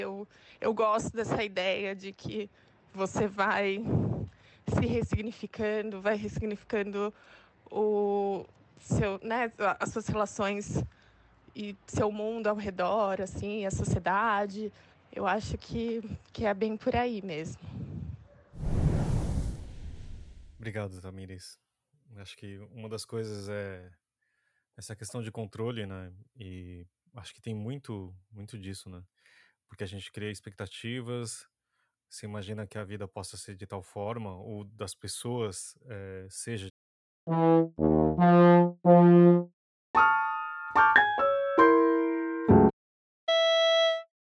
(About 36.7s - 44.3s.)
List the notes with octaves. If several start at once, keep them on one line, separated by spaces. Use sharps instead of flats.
E3
D#2
F3
F3
A5 C#6 D#6 F6
A5 C#6 D6 F6 G6
G#5 G#6
C#5 E6
E4 A#4 C6 G6
C#2 C#3 F#3 A3
E5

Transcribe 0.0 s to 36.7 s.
Eu, eu gosto dessa ideia de que você vai se ressignificando, vai ressignificando o seu, né, as suas relações e seu mundo ao redor, assim, a sociedade. Eu acho que, que é bem por aí mesmo. Obrigado, Tamires. Acho que uma das coisas é essa questão de controle, né? E acho que tem muito, muito disso, né? Porque a gente cria expectativas, se imagina que a vida possa ser de tal forma, ou das pessoas é, seja